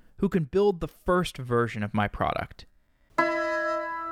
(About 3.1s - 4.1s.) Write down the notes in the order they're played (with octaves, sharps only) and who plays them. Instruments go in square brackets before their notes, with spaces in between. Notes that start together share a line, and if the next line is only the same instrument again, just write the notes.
[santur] E4 [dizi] D#5